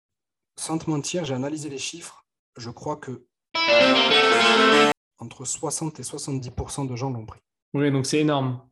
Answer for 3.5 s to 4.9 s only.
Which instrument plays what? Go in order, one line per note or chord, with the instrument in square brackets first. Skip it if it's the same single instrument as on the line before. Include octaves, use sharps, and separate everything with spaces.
[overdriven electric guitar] E4
[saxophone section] A#2 [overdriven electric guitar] D4
[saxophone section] C3 [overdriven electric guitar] C4
[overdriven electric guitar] A#3
[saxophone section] D3 [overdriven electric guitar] A3
[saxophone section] C3
A#2
[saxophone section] A#2 [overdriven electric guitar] A3
[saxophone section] C3
D3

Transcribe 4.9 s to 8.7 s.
entre 60 et 70% de gens l'ont pris. Oui, donc c'est énorme.